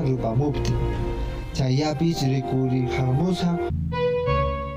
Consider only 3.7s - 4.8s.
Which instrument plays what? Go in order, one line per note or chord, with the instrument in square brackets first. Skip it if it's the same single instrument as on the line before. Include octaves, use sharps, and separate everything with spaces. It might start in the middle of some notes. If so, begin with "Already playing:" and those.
Already playing: [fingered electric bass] E1 E2 C#3 A3
[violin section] B4
[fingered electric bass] C#2 C#3 A3 [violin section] C#5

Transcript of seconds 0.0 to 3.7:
rupamuptin. Chayapis rikurihamusqa